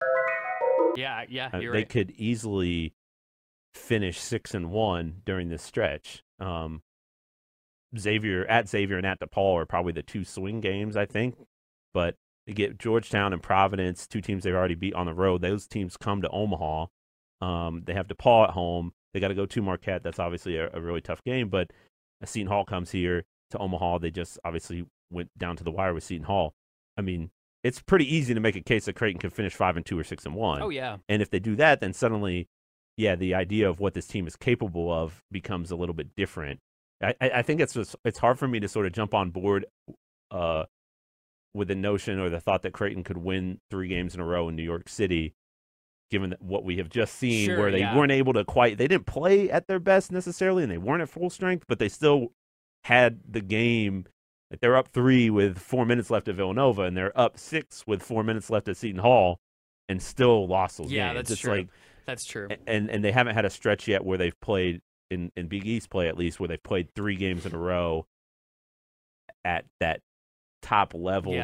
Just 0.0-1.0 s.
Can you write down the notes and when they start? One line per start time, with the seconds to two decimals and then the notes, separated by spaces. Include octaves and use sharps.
0.01 C5 E5 E6 F#6 G#6
0.14 E5 C6 F#6 B6
0.27 D#6 A#6 C#7 D#7
0.44 F#5
0.61 B4 C5 D5 A#5
0.78 E4 F4 A#4 B4 B5 D#6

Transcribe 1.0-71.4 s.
yeah, yeah, Uh, they right. could easily finish six and one during this stretch. Um, Xavier at Xavier and at DePaul are probably the two swing games, I think. But they get Georgetown and Providence, two teams they've already beat on the road. Those teams come to Omaha. Um, they have DePaul at home. They got to go to Marquette. That's obviously a, a really tough game. But Seton Hall comes here to Omaha. They just obviously went down to the wire with Seton Hall. I mean, it's pretty easy to make a case that Creighton can finish five and two or six and one. Oh yeah, And if they do that, then suddenly, yeah, the idea of what this team is capable of becomes a little bit different. I, I think it's just, it's hard for me to sort of jump on board uh, with the notion or the thought that Creighton could win three games in a row in New York City, given what we have just seen, Sure, where they yeah. weren't able to quite, they didn't play at their best necessarily, and they weren't at full strength, but they still had the game. Like they're up three with four minutes left at Villanova, and they're up six with four minutes left at Seton Hall, and still lost those Yeah, games. that's it's true. like that's true. and and they haven't had a stretch yet where they've played in in Big East play at least where they've played three games in a row at that top level Yeah.